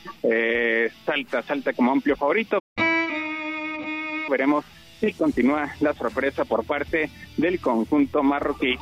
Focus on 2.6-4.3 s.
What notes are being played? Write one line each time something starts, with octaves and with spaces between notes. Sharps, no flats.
E4
D#4
D#4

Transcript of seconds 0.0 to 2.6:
eh, salta, salta como amplio favorito.